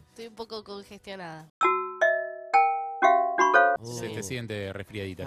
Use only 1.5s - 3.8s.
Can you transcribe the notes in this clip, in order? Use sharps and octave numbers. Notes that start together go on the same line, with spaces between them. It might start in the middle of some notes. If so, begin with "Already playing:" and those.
F#4 A5 E6
D#5 E5
A#4 G5 A5
C#4 F#4 G4 E5 F5
D4 F#4 B5 C#6
A4 C5 C#5 F5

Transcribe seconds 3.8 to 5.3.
Uh. Se te siente resfriadita.